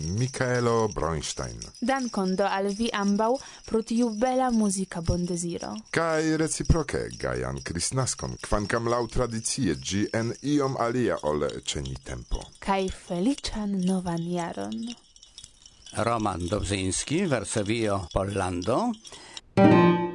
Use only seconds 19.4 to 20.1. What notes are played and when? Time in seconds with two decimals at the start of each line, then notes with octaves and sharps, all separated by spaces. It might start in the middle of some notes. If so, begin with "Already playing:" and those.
19.57 G3
19.64 D#4
19.71 F3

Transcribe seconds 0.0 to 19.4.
Michaelo Bronstein. Dankon do al vi ambau pro tiu bela muzika bondeziro. Kaj reciproke gajan kristnaskon, kvankam laŭ tradicie ĝi en iom alia ol ceni tempo. Kaj feliĉan novan jaron. Roman Dobrzyński, Varsovio, Pollando.